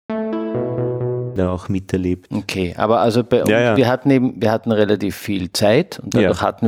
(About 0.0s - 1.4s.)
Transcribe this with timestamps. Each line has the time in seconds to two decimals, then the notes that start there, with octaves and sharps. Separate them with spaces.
0.10 A3
0.33 E4
0.54 B2
0.78 B2
1.00 B2